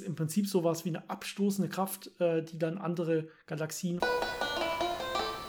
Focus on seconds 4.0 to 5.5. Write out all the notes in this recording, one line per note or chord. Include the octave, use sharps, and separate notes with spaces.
B4
B4
D4
F4
E4
F4
C5
G4
A4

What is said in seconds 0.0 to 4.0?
im Prinzip sowas wie eine abstoßende Kraft, äh, die dann andere Galaxien